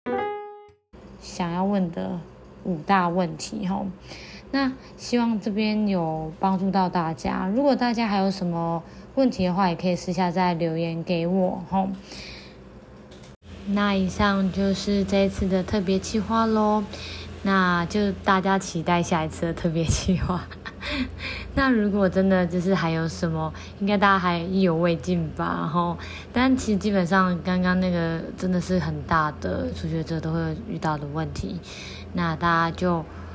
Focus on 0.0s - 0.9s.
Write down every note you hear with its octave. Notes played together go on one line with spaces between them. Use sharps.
B3
G4
G#4